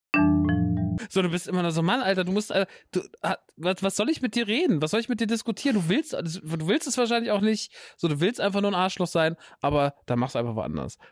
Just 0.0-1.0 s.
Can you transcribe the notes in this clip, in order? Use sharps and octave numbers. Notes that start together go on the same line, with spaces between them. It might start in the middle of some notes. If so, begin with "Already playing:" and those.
F2 E3 G3 D4
A2 F3
E3 G3